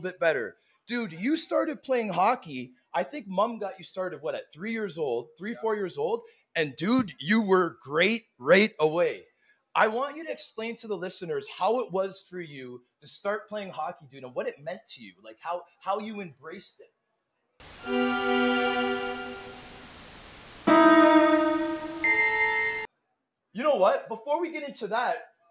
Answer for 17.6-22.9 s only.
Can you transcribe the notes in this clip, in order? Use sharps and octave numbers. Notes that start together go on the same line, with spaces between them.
B3 G4 F6
D#4 E4
A4 A#5 C7